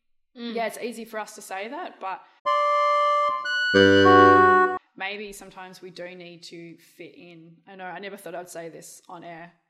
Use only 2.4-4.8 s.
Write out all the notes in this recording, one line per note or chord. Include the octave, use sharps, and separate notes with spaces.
D5 C6
F#6
G2
F#4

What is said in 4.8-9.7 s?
maybe sometimes we do need to fit in. I know I never thought I'd say this on air.